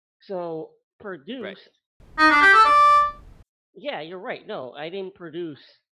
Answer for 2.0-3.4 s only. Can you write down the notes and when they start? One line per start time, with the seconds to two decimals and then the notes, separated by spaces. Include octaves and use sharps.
2.19 D#4
2.30 D4
2.42 G4
2.53 A4
2.65 D5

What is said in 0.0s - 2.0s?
So produce,